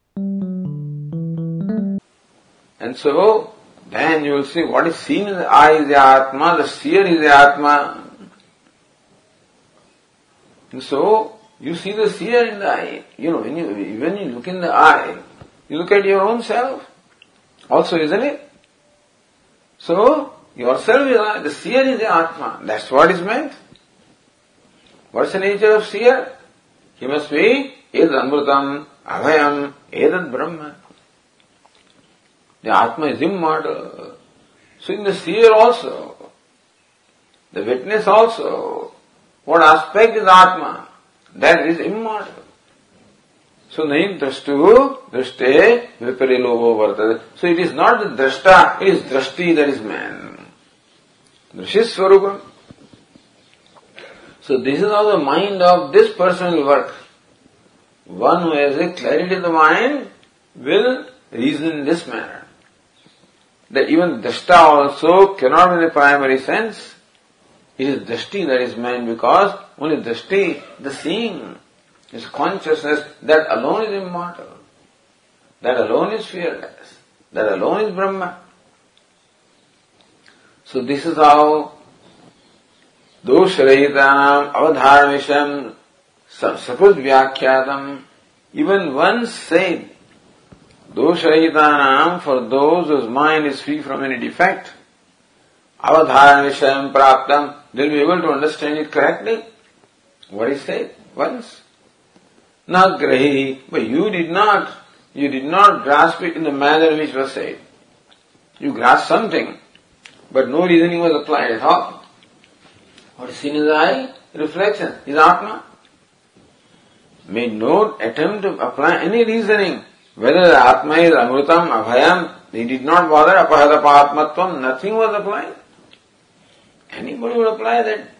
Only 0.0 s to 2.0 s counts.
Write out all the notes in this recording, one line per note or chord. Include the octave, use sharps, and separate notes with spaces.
G3
F#3
D3
E3
E3
G3
A3
G3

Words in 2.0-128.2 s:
And so, then you will see what is seen in the eye is the Atma, the seer is the Atma. And so, you see the seer in the eye. You know, when you, when you look in the eye, you look at your own self. Also, isn't it? So, yourself is the seer is the Atma. That's what is meant. What's the nature of seer? He must be Edad Amritam, Abhayam, Edad Brahma. The Atma is immortal. So in the seer also, the witness also, what aspect is Atma? That is immortal. So nahi drashtu drashte viparilovo vartade. So it is not the drashta, it is drashti that is man. Drashis swarupam. So this is how the mind of this person will work. One who has a clarity of the mind will reason in this manner. That even drashta also cannot in the primary sense. It is drashti that is man because only drashti, the seeing, is consciousness that alone is immortal. That alone is fearless. That alone is Brahma. So this is how दोषरहितानाम avadharmisham sapud vyakyatam even once said doshahitanam for those whose mind is free from any defect avadharmisham praptam they'll be able to understand it correctly what is said once Nagrahi, but you did not, you did not grasp it in the manner which was said. You grasped something, but no reasoning was applied at all. What is seen in the eye? Reflection is Atma. Made no attempt to apply any reasoning. Whether the Atma is Amrutam, Abhayam, he did not bother, Apahadapatmatvam, nothing was applied. Anybody would apply that.